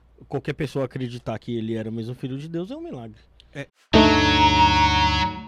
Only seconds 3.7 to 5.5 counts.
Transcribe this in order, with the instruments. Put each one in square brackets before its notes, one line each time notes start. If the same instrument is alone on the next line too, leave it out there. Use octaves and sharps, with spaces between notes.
[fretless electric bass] D2 G2 D4 [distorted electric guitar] F#3 [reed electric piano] A3 D#4 [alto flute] A#5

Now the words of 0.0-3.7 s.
qualquer pessoa acreditar que ele era mesmo filho de Deus é um milagre. É, né?